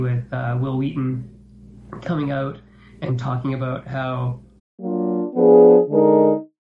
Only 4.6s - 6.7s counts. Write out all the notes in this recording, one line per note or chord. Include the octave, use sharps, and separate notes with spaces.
F#3 A#3 D4 F4
F3 B3 D4 G#4
D3 G#3 D#4 A#4